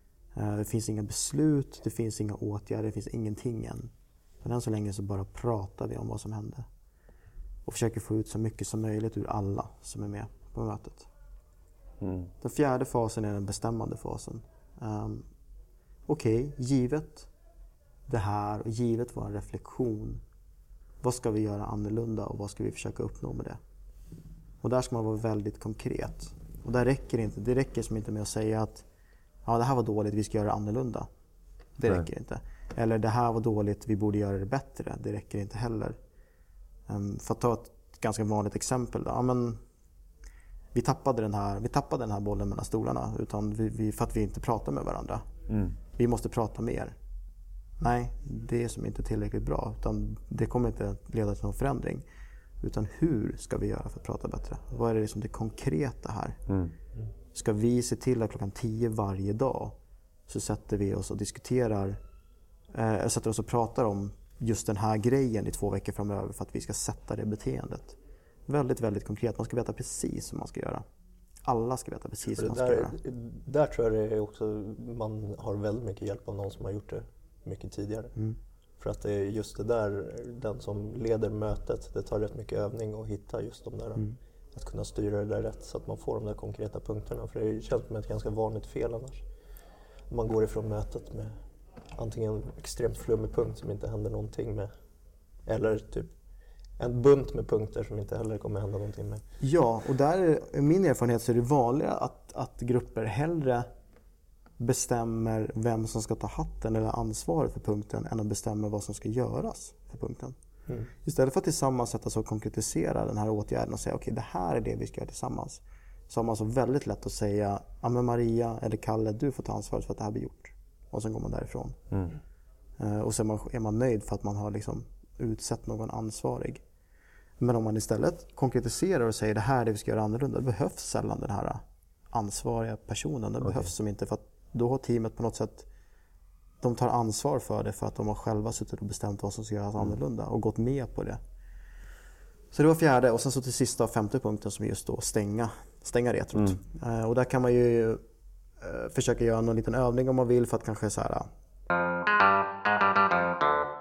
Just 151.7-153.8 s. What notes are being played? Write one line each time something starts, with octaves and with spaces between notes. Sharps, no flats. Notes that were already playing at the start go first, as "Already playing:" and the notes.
Already playing: F2 F3
G#3
G2 G3
G#2 G#3
G2 G3
G2 G3
F2 F3
D2 D3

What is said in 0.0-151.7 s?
Eh, det finns inga beslut, det finns inga åtgärder, det finns ingenting än. Men än så länge så bara pratar vi om vad som hände. Och försöker få ut så mycket som möjligt ur alla som är med på mötet. Den fjärde fasen är den bestämmande fasen. Um, Okej, givet det här och givet vår reflektion. Vad ska vi göra annorlunda och vad ska vi försöka uppnå med det? Och där ska man vara väldigt konkret. Och där räcker det inte. Det räcker som inte med att säga att ja, det här var dåligt, vi ska göra det annorlunda. Det Nej. räcker inte. Eller det här var dåligt, vi borde göra det bättre. Det räcker inte heller. Um, för att ta ett ganska vanligt exempel. Då. Ja, men, vi, tappade den här, vi tappade den här bollen mellan stolarna utan vi, vi, för att vi inte pratar med varandra. Vi måste prata mer. Nej, det är som inte tillräckligt bra. Utan det kommer inte leda till någon förändring. Utan hur ska vi göra för att prata bättre? Vad är det liksom det konkreta här? Ska vi se till att klockan 10 varje dag så sätter vi oss och diskuterar, eh, sätter oss och pratar om just den här grejen i två veckor framöver för att vi ska sätta det beteendet. Väldigt, väldigt konkret. Man ska veta precis hur man ska göra. Alla ska veta precis hur man ska där, göra. där tror jag det är också, man har väldigt mycket hjälp av någon som har gjort det mycket tidigare. Mm. För att det är just det där, den som leder mötet, det tar rätt mycket övning att hitta just de där, Mm. att kunna styra det där rätt så att man får de där konkreta punkterna. För det känns som ett ganska vanligt fel annars. Man går ifrån mötet med antingen en extremt flummig punkt som inte händer någonting med, eller typ en bunt med punkter som inte heller kommer hända någonting med. Ja, och där är min erfarenhet så är det vanligare att, att grupper hellre bestämmer vem som ska ta hatten eller ansvaret för punkten än att bestämma vad som ska göras för punkten. Istället för att tillsammans sätta sig och konkretisera den här åtgärden och säga okej, det här är det vi ska göra tillsammans. Så har man så väldigt lätt att säga, ja men Maria eller Kalle, du får ta ansvaret för att det här blir gjort. Och sen går man därifrån. Eh, Och man, är man nöjd för att man har liksom utsett någon ansvarig. Men om man istället konkretiserar och säger det här är det vi ska göra annorlunda, då behövs sällan den här ansvariga personen. Det behövs som inte för att då har teamet på något sätt de tar ansvar för det för att de har själva suttit och bestämt vad som ska göras annorlunda och gått med på det. Så det var fjärde och sen så till sista femte punkten som är just då stänga, stänga retrot. Eh, och där kan man ju eh, försöka göra någon liten övning om man vill för att kanske så här,